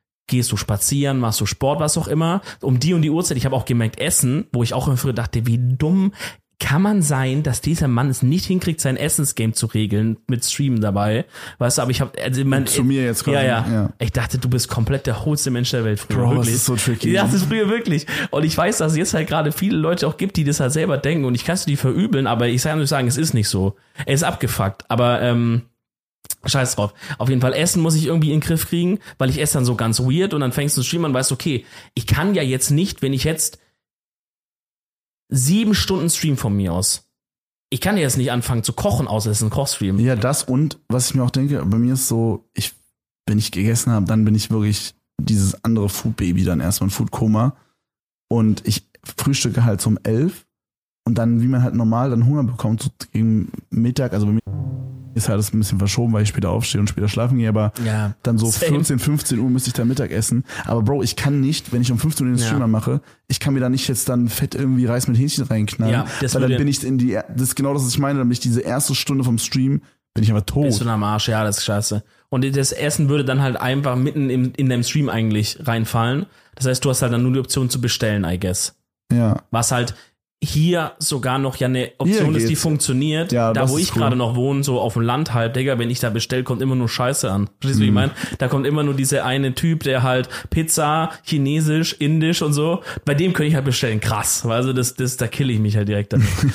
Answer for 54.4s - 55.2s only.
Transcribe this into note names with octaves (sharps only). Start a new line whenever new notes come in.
G2
D3
C3